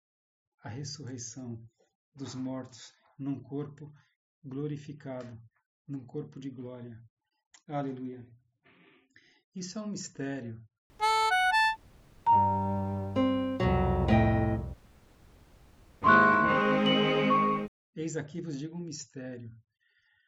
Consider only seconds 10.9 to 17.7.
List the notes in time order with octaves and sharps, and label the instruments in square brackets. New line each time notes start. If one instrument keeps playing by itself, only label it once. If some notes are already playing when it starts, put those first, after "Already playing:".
[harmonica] A4
F#5
A5
[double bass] G2 G3 [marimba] A#5
[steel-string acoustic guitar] C4
[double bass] C2 F2 [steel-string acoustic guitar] B2 F#3
[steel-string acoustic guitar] A2 D#5 G5
[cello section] D#2 G#2 E4 [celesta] C6 C#6 F#6
[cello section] D#3 G#3 C4
[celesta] F#7
C#6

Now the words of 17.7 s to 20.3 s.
Eis aqui vos digo um mistério.